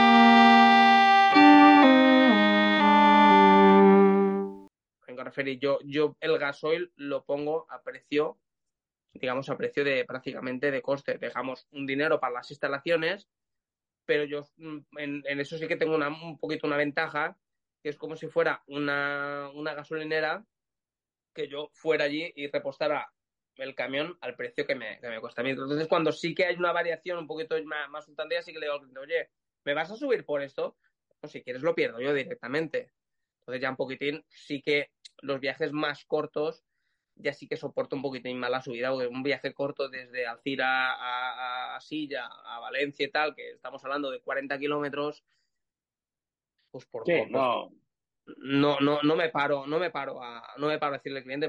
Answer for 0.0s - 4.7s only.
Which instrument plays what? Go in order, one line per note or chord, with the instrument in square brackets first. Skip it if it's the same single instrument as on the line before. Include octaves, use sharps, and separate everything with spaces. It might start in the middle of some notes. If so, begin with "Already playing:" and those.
Already playing: [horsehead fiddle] A#3 [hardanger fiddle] G4
[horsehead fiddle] D4 [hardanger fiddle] G4
[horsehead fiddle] C4 [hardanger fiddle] D#4
[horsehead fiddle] G#3
[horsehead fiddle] G#3 [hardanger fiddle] D4
[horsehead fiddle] G3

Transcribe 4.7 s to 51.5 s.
Vengo a referir, yo, yo el gasoil lo pongo a precio, digamos, a precio de prácticamente de coste. Dejamos un dinero para las instalaciones, pero yo mm, en, eso sí que tengo una, un poquito una ventaja, que es como si fuera una, gasolinera que yo fuera allí y repostara el camión al precio que me, me cuesta. Entonces, cuando sí que hay una variación un poquito más, más sí que le digo al cliente, oye, ¿me vas a subir por esto? Pues si quieres lo pierdo yo directamente. Entonces ya un poquitín, sí que los viajes más cortos ya sí que soporto un poquitín más la subida, porque un viaje corto desde Alcira a, a, a Silla, a Valencia y tal, que estamos hablando de 40 kilómetros, pues por no. no. no, no, me paro, no me paro a, no me paro a decirle al cliente,